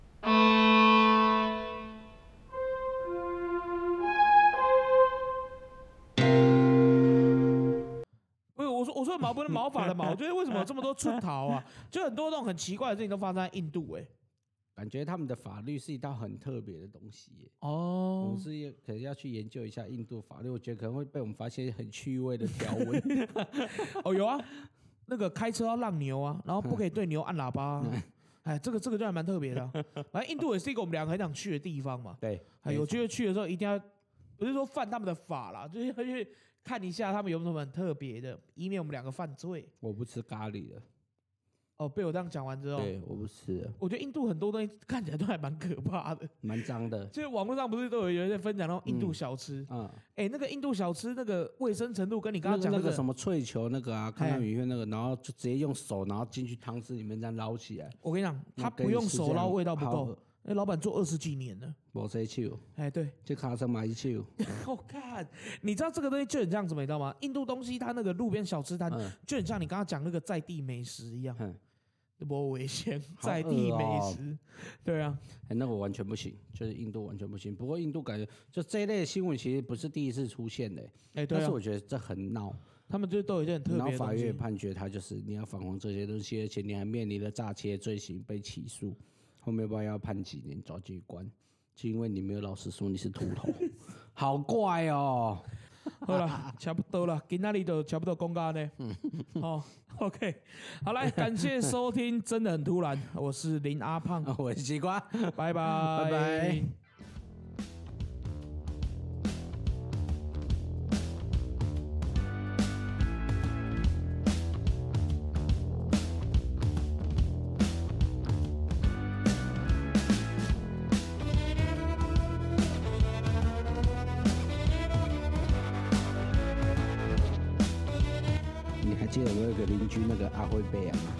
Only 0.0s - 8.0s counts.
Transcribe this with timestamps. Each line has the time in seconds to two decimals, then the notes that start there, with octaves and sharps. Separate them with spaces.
0.25 A3 B4
2.51 C5
3.02 F4
4.03 G#5
4.57 C5
6.18 C3 F4 A#4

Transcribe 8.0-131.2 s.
不是，我说我说的毛不是毛发的毛，我觉得为什么有这么多出逃啊？就很多那种很奇怪的事情都发生在印度、哎，感觉他们的法律是一道很特别的东西耶。我哦们，是也可能要去研究一下印度法律，我觉得可能会被我们发现很趣味的条文。哦，有啊，那个开车要让牛啊，然后不可以对牛按喇叭、啊。哎，这个这个就还蛮特别的、啊。反正印度也是一个我们两个很想去的地方嘛。对，哎，有机会去的时候一定要，不是说犯他们的法啦，就是要去看一下他们有什么很特别的，以免我们两个犯罪。我不吃咖喱的，哦，被我这样讲完之后，对，我不吃的，我觉得印度很多东西看起来都还蛮可怕的。蛮脏的。就是网络上不是都有人在分享那种印度小吃？嗯，哎、那个印度小吃那个卫生程度跟你刚那个刚讲个那个什么脆球那个啊，看到哎影片那个，然后就直接用手，然后进去汤汁里面这样捞起来，我跟你讲，他不用手捞，味道不够。那老板做二十几年了，无谁手，哎，对，就卡上买一手，我看，你知道这个东西就很像什么？你知道吗？印度东西它那个路边小吃摊嗯就很像你刚刚讲那个在地美食一样，哼，不危险，在地美食，对啊，哎，那我完全不行，就是印度完全不行。不过印度感觉就这一类的新闻其实不是第一次出现的，哎，但是，我觉得这很闹。他们就都有一些很特然后法院。判决他就是你要返还这些东西，而且你还面临了诈欺罪行被起诉，后面不知道要判几年抓进去关，就因为你没有老实说你是秃头，好怪哦。好了，差不多了，今那里就差不多公告呢。哦，OK，好来，感谢收听，真的很突然，我是林阿胖， 我是西瓜，拜拜，拜拜。阿辉贝尔吗？